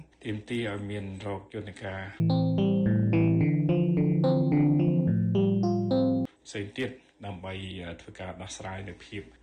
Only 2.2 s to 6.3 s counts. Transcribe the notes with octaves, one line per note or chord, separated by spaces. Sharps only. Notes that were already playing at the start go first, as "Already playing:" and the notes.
Already playing: A2 E3
C4
G3
A2
E3
D3
F3
D3
C4
D3
F3
A2
G3
F4
C4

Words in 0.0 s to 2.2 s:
ទាមទារឲ្យមានរកយន្តការ